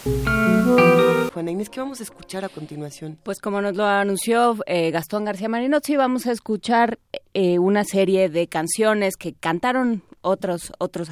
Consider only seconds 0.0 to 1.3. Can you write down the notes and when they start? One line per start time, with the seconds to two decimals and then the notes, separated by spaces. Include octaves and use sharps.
0.06 A#1 C3 G#4
0.27 A3 F6
0.46 F#3
0.62 B3
0.78 E3 F3 G4
0.99 G4 A#4 D#6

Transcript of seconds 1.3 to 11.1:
Juana Inés, ¿qué vamos a escuchar a continuación? Pues como nos lo anunció eh, Gastón García Marinozzi, vamos a escuchar eh, una serie de canciones que cantaron otros, otros